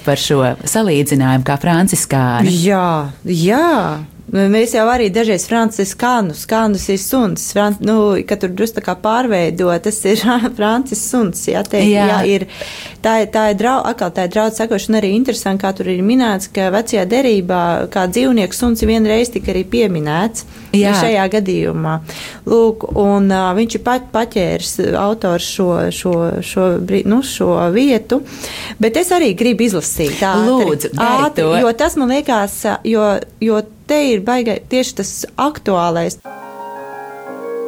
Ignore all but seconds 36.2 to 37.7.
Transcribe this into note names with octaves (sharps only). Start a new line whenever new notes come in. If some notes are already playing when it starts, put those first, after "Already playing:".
C#3 G#3 C#4 G5
A#5
A#5
C#3 G#3 C#4 G#5
G5
F5
D#3 G3 C4 C#5
C#5